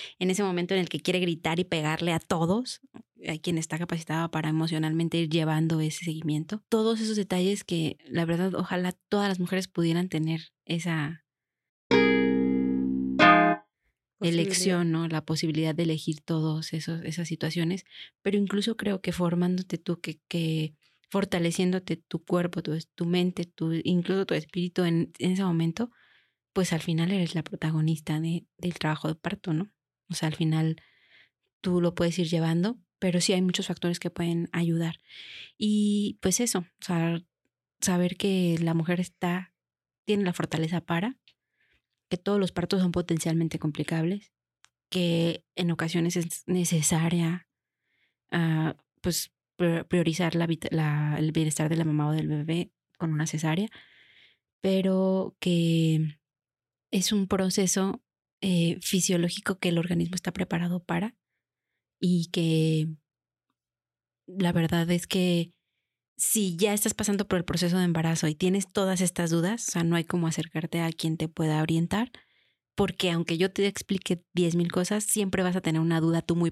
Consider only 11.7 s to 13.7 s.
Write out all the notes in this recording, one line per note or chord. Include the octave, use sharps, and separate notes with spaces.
C2 G#4 A#4
F3 G#3 D#4